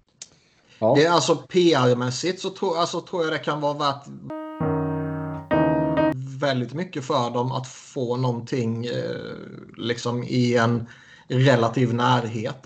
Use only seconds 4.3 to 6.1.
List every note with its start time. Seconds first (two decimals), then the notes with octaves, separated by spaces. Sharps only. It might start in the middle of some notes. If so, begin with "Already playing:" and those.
Already playing: D#4
4.60 F#2 D#3
5.51 D#2 C#3 E3 D#4
5.97 D#4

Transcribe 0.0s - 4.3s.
ja. Det är alltså PR-mässigt så tror, alltså, tror jag det kan vara värt